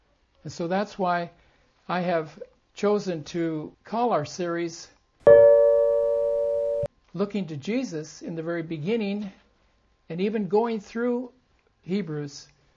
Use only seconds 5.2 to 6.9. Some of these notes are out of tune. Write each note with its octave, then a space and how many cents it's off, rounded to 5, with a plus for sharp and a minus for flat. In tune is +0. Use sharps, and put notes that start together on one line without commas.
A#4 +0 D5 -40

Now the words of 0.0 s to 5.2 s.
And so that's why I have chosen to call our series